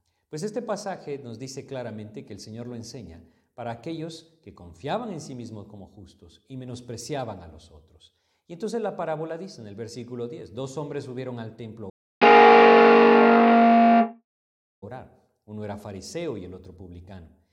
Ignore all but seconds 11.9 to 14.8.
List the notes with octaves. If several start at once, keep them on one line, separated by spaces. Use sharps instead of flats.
A#3 G#4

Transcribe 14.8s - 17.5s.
orar, uno era fariseo y el otro publicano.